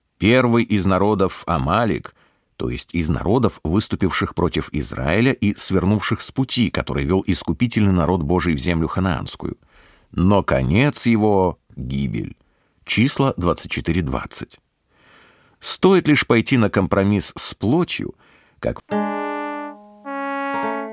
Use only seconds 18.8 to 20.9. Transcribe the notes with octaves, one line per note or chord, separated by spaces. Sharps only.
G#3 D4
C#4
A#3
A3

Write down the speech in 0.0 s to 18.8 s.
«Первый из народов Амалик, то есть из народов, выступивших против Израиля и свернувших с пути, который вел искупительный народ Божий в землю ханаанскую. Но конец его— гибель». Числа 24.20. Стоит лишь пойти на компромисс с плотью— как